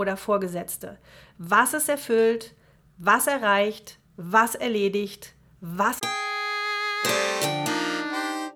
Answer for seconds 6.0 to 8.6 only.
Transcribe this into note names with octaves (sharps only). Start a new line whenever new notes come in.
G#4 G5
G3 A3 C4 C5 D5
F2 D3 G5
F3 A#3 D4 D#4
G4 C5